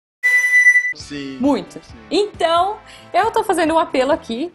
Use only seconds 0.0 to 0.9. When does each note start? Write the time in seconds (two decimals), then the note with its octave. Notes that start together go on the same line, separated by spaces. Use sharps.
0.24 B6